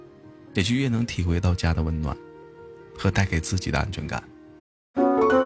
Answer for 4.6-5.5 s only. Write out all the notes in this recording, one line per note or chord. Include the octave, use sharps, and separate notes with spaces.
B3 C#4 F#4
A4 C#6
C4 F#6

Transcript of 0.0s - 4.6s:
也就越能体会到家的温暖。和带给自己的安全感，